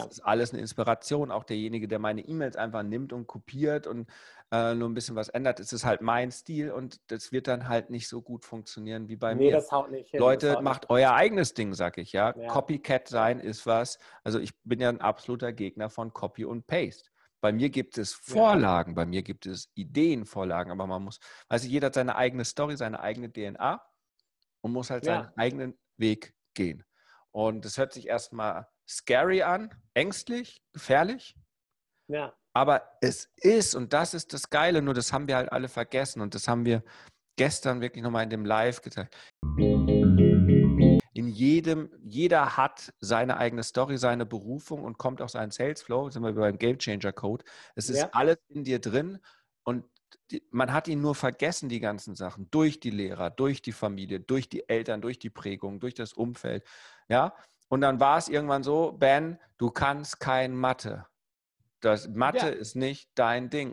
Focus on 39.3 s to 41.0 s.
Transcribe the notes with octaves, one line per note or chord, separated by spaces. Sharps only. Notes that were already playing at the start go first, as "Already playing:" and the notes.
D2
C3 D#3 G#3 C4
D2
C3 D#3 G#3 C4
F#2
C#3 F3 G#3
F#2
C#3 F3 G#3
C#2
C#3 F3 A3 C4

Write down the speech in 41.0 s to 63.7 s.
In jedem, jeder hat seine eigene Story, seine Berufung und kommt auch seinen Sales Flow, sind wir beim Game Changer Code. Es ist ja. alles in dir drin und die, man hat ihn nur vergessen, die ganzen Sachen, durch die Lehrer, durch die Familie, durch die Eltern, durch die Prägung, durch das Umfeld. Ja, und dann war es irgendwann so, Ben, du kannst kein Mathe. Das Mathe ja. ist nicht dein Ding.